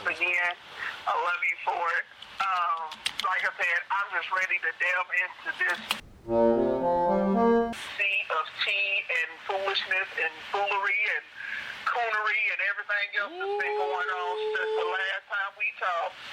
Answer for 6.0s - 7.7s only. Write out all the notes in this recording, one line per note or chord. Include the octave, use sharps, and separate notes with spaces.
A#2
C3
F3
G3
G3
A#3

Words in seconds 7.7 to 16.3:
sea of tea and foolishness and foolery and coonery and everything else that's been going on since the last time we talked.